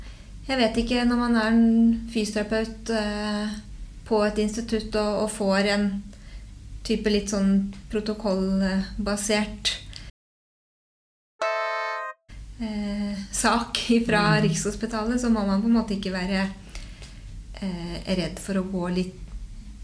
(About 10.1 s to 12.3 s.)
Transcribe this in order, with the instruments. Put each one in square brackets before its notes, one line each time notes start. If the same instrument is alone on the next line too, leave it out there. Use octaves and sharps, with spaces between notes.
[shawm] A4 [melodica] C5 D#5 [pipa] E5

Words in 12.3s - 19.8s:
eh, sak fra Rikshospitalet, så må man på en måte ikke være eh, redd for å gå litt